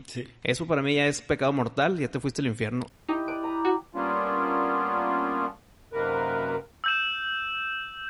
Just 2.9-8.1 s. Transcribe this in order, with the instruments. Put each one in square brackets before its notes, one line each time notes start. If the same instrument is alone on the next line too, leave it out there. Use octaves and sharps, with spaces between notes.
[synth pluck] D#4 [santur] E4 G4 D#5
[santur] B4 D5 [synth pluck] D7
[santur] A#5
[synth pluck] F#4
[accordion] G3 A#3 B3 C#4 D4 F4
F#2 C3 D#3 A#3 A#4 B4
[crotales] E6 G6 E7